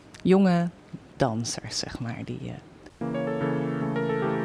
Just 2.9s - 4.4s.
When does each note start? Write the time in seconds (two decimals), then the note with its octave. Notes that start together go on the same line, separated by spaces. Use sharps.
3.01 C#3 E3 A#3
3.15 C#5
3.27 A4
3.41 C#3 E3 A#3 A4
3.81 C#3 E3 A3
3.96 A#4
4.09 A4
4.22 C#3 E3 A3 G4